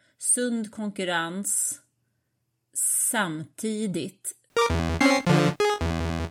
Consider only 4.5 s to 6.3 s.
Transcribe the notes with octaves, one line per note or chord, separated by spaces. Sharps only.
A#4 D6
E2
C4 C#4 C7
D3 F3
G#4
E2